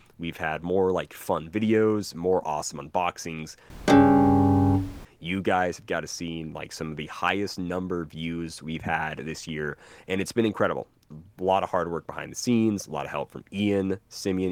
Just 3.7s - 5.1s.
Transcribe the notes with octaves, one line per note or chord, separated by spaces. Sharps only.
G2 C#3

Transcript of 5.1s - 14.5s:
You guys have got to see like some of the highest number of views we've had this year, and it's been incredible. A lot of hard work behind the scenes, a lot of help from Ian, Simeon,